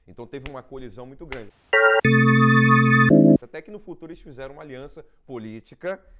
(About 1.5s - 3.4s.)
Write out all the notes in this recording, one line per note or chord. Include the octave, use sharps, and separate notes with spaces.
A4 C#5 G5 A#5 B5 F6
C3 A3 C#6 D#6 A6
D#3 G#3 C4 D4 E4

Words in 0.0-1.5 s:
Então teve uma colisão muito grande.